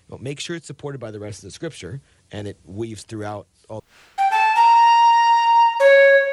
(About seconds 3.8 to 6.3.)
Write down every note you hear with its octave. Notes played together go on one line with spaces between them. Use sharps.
G5
A5
A#5
C#5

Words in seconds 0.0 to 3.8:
Make sure it's supported by the rest of the scripture, and it weaves throughout all